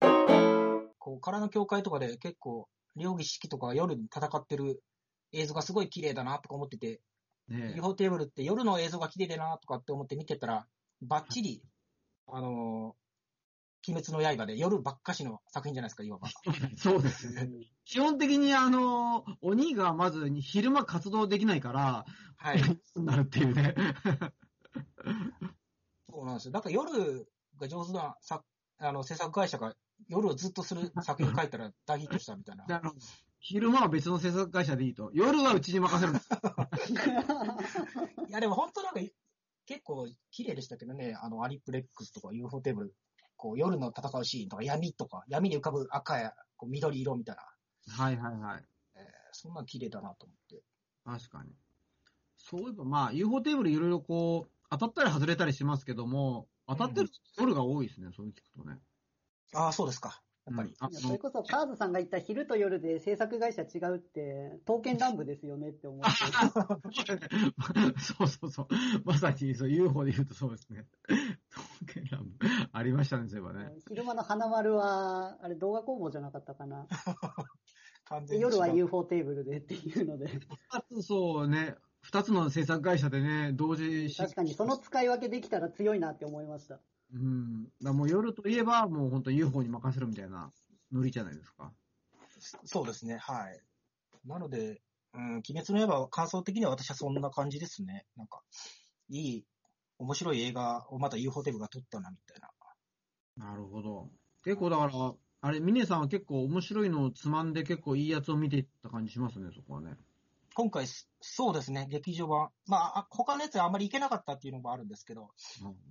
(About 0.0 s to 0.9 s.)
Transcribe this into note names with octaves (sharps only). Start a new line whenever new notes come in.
C4 D#4 F#4 C#5
F3 A3 C#4 D4 E4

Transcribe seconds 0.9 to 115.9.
こう、空の教会とかで結構、両儀式とか夜に戦ってる映像がすごい綺麗だなとか思ってて、ね UFO テーブルって夜の映像が綺麗だなとかって思って見てたら、バッチリ、あのー鬼滅の刃で夜ばっかしの作品じゃないですか、いわば。そうですね。基本的にあの、鬼がまず昼間活動できないから、はい。なるっていうね。そうなんですよ。だから夜が上手なさあの制作会社が夜をずっとする作品書いたら大ヒットしたみたいな。あの昼間は別の制作会社でいいと。夜はうちに任せるんです。いやでも本当なんか 結構綺麗でしたけどね、あのアニプレックスとか UFO テーブル、こう夜の戦うシーンとか闇とか、闇に浮かぶ赤やこう緑色みたいな、はいはいはい。えーそんなん綺麗だなと思って。確かに。そういえばまあ UFO テーブルいろいろこう、当たったり外れたりしますけども、当たってる 夜が多いですね、そういう聞くとね。ああ、そうですか。やっぱり。うんそれこそ、カーズさんが言った昼と夜で制作会社違うって、刀剣乱舞ですよねって思って。そうそうそう。まさにそう UFO で言うとそうですね。刀剣乱舞ありましたね、そういえばね。昼間の花丸は、あれ動画工房じゃなかったかな。完全夜は UFO テーブルでっていうので。二つそうね、二つの制作会社でね、同時し確かにその使い分けできたら強いなって思いました。うん。だもう夜といえば、もう本当 UFO に任せるみたいな ノリじゃないですか。そうですね、はい。なので、うん、鬼滅の刃は感想的には私はそんな感じですね。なんか、いい、面白い映画をまた UFO テーブルが撮ったな、みたいな。なるほど。結構だから、あれ、ミネさんは結構面白いのをつまんで結構いいやつを見ていった感じしますね、そこはね。今回、そうですね、劇場版。まああ、他のやつはあんまり行けなかったっていうのもあるんですけど、うん